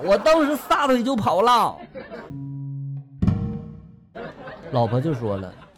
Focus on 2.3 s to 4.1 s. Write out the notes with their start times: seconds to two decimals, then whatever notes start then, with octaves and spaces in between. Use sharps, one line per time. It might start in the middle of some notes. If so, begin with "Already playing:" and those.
Already playing: C#3
3.22 C#3
3.27 D#3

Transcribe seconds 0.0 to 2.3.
我当时撒腿就跑了。